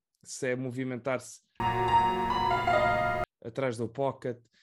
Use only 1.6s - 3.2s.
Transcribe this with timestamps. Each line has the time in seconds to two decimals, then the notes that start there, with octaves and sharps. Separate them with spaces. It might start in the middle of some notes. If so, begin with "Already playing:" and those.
Already playing: A#2 F#3 A#5
1.88 A#5
2.30 B5
2.51 F5
2.67 F5
2.73 D#5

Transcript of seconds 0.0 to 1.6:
se é movimentar-se